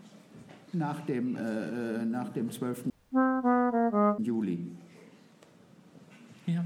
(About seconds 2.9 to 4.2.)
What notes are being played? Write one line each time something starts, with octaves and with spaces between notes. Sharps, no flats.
C4
B3
A#3
G#3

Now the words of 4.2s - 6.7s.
Juli? Ja.